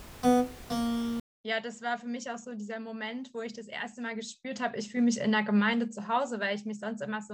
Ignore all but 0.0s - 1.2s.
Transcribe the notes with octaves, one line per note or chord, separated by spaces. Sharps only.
B3
A#3